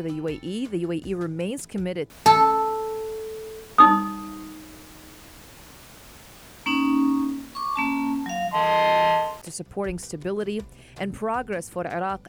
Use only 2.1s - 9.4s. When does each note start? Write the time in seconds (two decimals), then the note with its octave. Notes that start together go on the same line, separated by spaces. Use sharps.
2.26 A4
3.78 D#4 D#6
6.66 A#3 C#4 D#4
7.55 C#6 D6
7.76 A#3 C#4 A5
8.26 F#3 F5
8.54 D#5 A5 C6